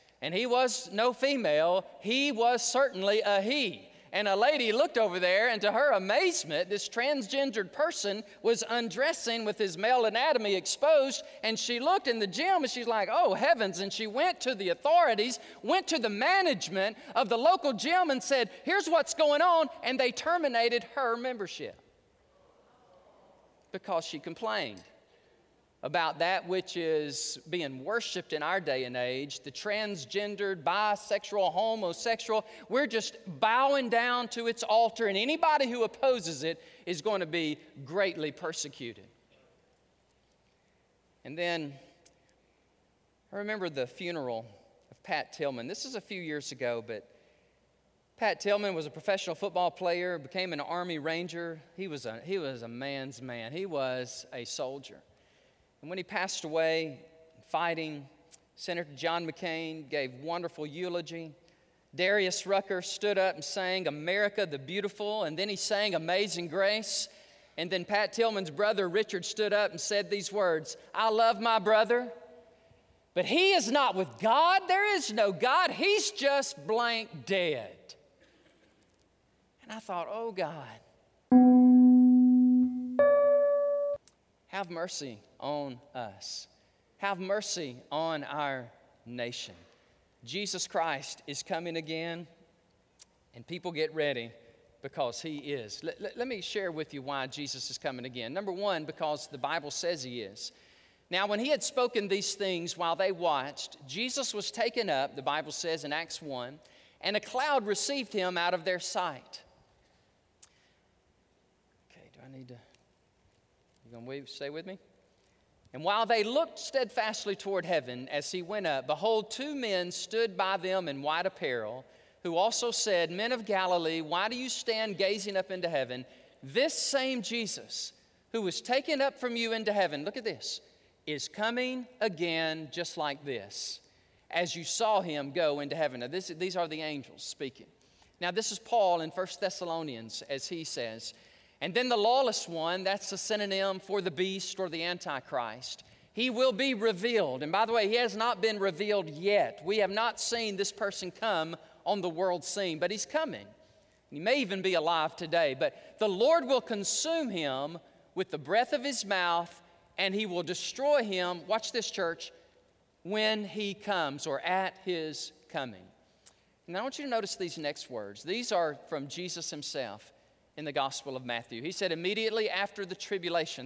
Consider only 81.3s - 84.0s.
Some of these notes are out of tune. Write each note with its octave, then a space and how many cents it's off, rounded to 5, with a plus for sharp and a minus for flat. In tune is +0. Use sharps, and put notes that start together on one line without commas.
B3 +25
D5 -40